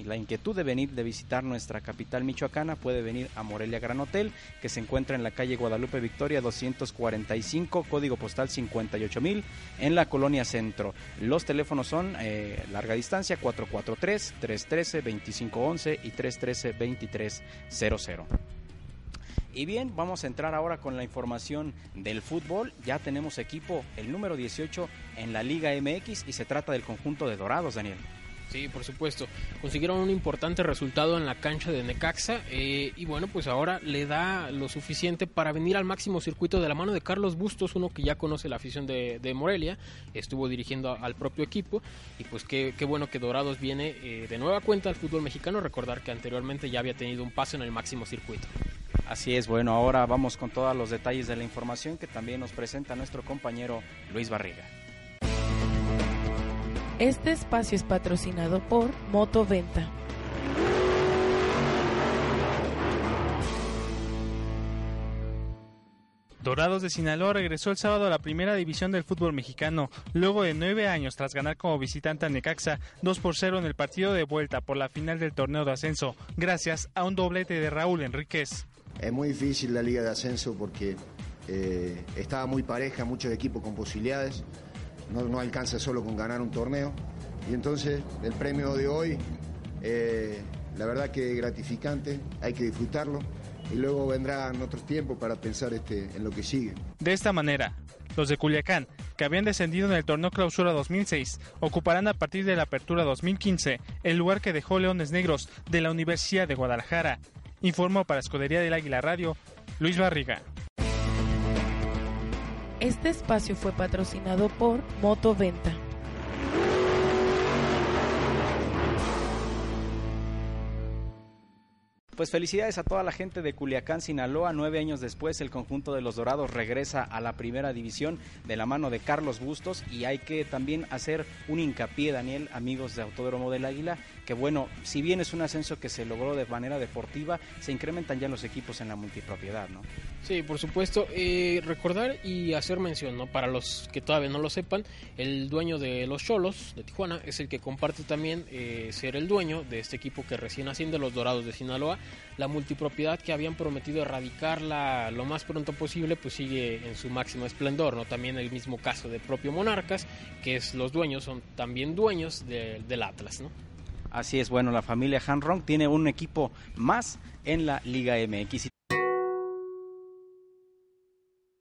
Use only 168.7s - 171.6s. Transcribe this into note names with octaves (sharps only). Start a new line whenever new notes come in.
F#4 B4